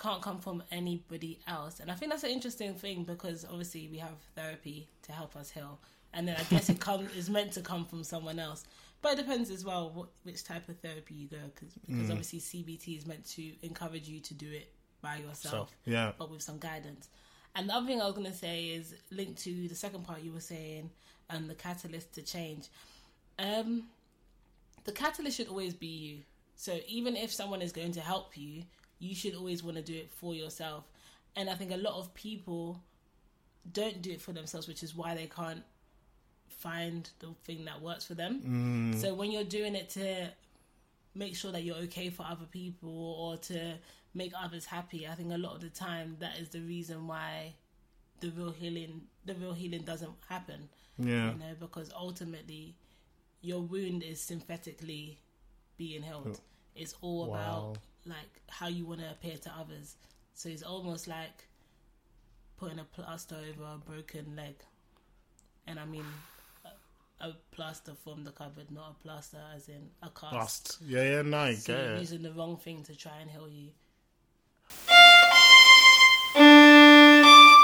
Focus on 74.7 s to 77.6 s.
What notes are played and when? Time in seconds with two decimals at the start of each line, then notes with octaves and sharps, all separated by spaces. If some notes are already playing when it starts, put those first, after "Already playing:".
74.90 F5
75.33 C6
76.36 D4
77.25 D6